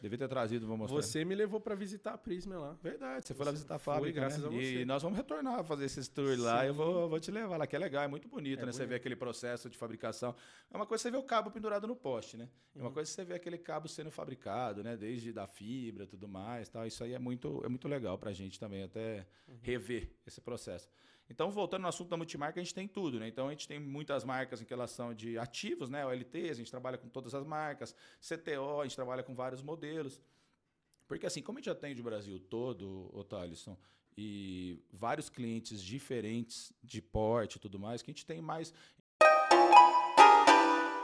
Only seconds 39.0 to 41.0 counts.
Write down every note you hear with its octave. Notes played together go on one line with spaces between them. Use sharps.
D#5 G5
E3 C#4 F4
G#5 B5
D4 G4 G#4 A#4
D4 E4 G4 B4